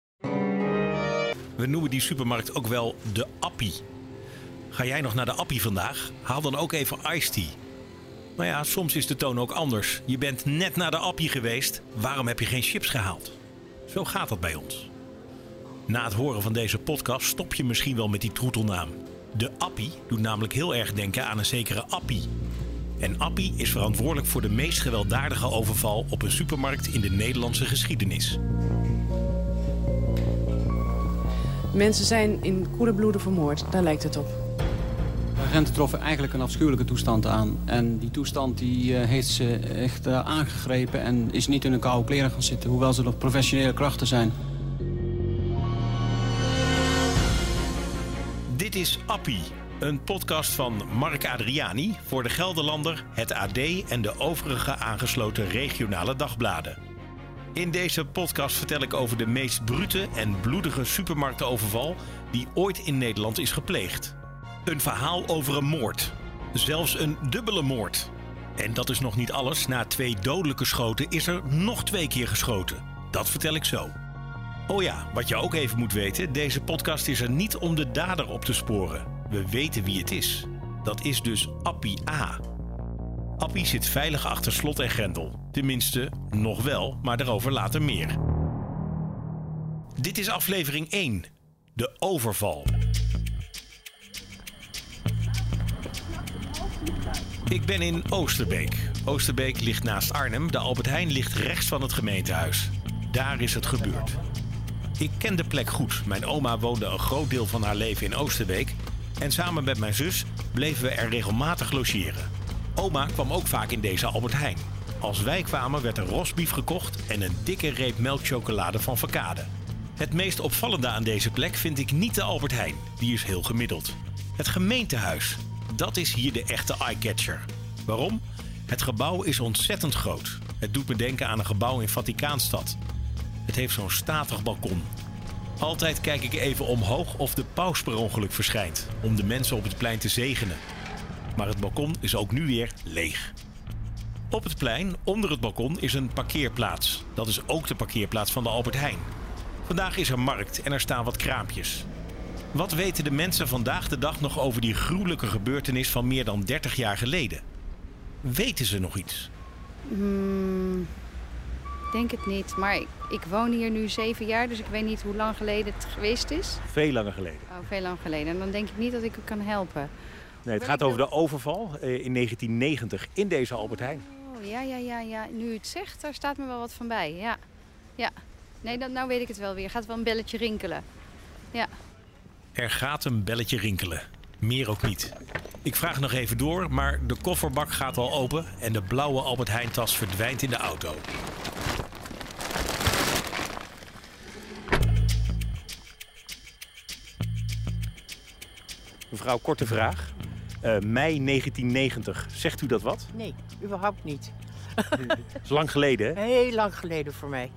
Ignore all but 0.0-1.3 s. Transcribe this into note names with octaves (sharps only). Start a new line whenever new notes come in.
C#3 G3 B3 D4
D2 D#3 G#4 C5 D#5
F4 A#4 D5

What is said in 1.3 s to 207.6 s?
We noemen die supermarkt ook wel de Appie. Ga jij nog naar de Appie vandaag? Haal dan ook even iced tea. Maar ja, soms is de toon ook anders. Je bent net naar de Appie geweest. Waarom heb je geen chips gehaald? Zo gaat dat bij ons. Na het horen van deze podcast stop je misschien wel met die troetelnaam. De Appie doet namelijk heel erg denken aan een zekere Appie. En Appie is verantwoordelijk voor de meest gewelddadige overval op een supermarkt in de Nederlandse geschiedenis. Mensen zijn in koele bloeden vermoord, daar lijkt het op. De agenten troffen eigenlijk een afschuwelijke toestand aan. En die toestand die, uh, heeft ze echt uh, aangegrepen en is niet in hun koude kleren gaan zitten, hoewel ze nog professionele krachten zijn. Dit is Appie, een podcast van Mark Adriani voor de Gelderlander, het AD en de overige aangesloten regionale dagbladen. In deze podcast vertel ik over de meest brute en bloedige supermarktenoverval die ooit in Nederland is gepleegd. Een verhaal over een moord. Zelfs een dubbele moord. En dat is nog niet alles. Na twee dodelijke schoten is er nog twee keer geschoten. Dat vertel ik zo. Oh ja, wat je ook even moet weten: deze podcast is er niet om de dader op te sporen. We weten wie het is. Dat is dus Appie A. Appie zit veilig achter slot en grendel. Tenminste, nog wel, maar daarover later meer. Dit is aflevering 1. De overval. Ik ben in Oosterbeek. Oosterbeek ligt naast Arnhem. De Albert Heijn ligt rechts van het gemeentehuis. Daar is het gebeurd. Ik ken de plek goed. Mijn oma woonde een groot deel van haar leven in Oosterbeek. En samen met mijn zus bleven we er regelmatig logeren. Oma kwam ook vaak in deze Albert Heijn. Als wij kwamen werd er rosbief gekocht en een dikke reep melkchocolade van Verkade. Het meest opvallende aan deze plek vind ik niet de Albert Heijn. Die is heel gemiddeld. Het gemeentehuis. Dat is hier de echte eyecatcher. Waarom? Het gebouw is ontzettend groot. Het doet me denken aan een gebouw in Vaticaanstad. Het heeft zo'n statig balkon. Altijd kijk ik even omhoog of de paus per ongeluk verschijnt, om de mensen op het plein te zegenen. Maar het balkon is ook nu weer leeg. Op het plein, onder het balkon, is een parkeerplaats. Dat is ook de parkeerplaats van de Albert Heijn. Vandaag is er markt en er staan wat kraampjes. Wat weten de mensen vandaag de dag nog over die gruwelijke gebeurtenis van meer dan 30 jaar geleden? Weten ze nog iets? Hmm, denk het niet. Maar ik, ik woon hier nu zeven jaar, dus ik weet niet hoe lang geleden het geweest is. Veel langer geleden. Oh, veel lang geleden. En dan denk ik niet dat ik u kan helpen. Nee, het gaat over de overval eh, in 1990 in deze Albert Heijn. Oh, ja, ja, ja, ja. Nu u het zegt, daar staat me wel wat van bij. Ja. Ja. Nee, dan, nou weet ik het wel weer. Gaat wel een belletje rinkelen. Ja. Er gaat een belletje rinkelen. Meer ook niet. Ik vraag nog even door, maar de kofferbak gaat al open en de blauwe Albert Heijn tas verdwijnt in de auto. Mevrouw, korte vraag. Uh, mei 1990, zegt u dat wat? Nee, überhaupt niet. Dat is lang geleden, hè? Heel lang geleden voor mij.